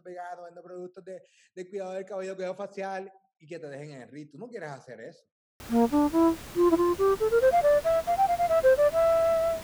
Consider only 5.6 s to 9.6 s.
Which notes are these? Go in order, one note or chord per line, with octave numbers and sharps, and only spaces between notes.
A#3
D4
E4
F4
E4
F4
G4
A4
A#4
C5
F5
D5
E5
F5
G5
F5
F5
E5
C5
D5
E5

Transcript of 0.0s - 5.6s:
veganos, vendo productos de, de cuidado del cabello, cuidado facial y que te dejen en el. Tú no quieres hacer eso.